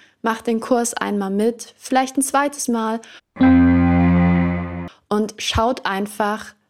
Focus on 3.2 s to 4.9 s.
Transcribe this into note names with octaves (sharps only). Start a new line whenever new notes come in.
F2 C4 G5